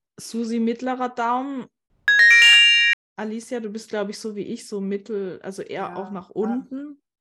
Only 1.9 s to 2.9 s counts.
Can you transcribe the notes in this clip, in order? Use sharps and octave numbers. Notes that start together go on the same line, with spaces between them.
G#6
A#6
D7
F7
G#6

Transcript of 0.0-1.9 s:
Susi mittlerer Daumen.